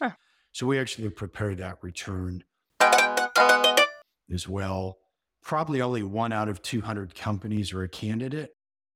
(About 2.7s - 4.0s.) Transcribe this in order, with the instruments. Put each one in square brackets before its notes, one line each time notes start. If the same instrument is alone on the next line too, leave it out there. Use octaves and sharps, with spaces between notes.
[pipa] B2 G#3 B3 [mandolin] G5
[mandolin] F#5
G5
F#5
[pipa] B2 G#3 B3 [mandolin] F5
[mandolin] F#5
D#5
D5